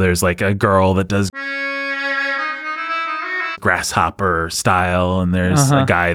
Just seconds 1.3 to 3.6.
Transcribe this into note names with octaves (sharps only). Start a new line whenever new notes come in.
C#4
D#4
D#4
E4
E4
D#4
F#4
E4